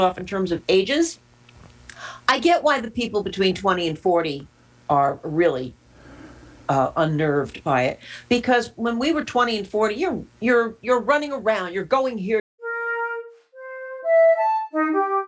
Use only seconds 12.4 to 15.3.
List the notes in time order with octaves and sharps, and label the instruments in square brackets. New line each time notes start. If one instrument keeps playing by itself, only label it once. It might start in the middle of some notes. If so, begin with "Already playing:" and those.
[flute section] A#4
C5
E5
A5
D#4
G4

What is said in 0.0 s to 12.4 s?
off in terms of ages, I get why the people between twenty and forty are really uh, unnerved by it because when we were 20 and 40 you're you're you're running around you're going here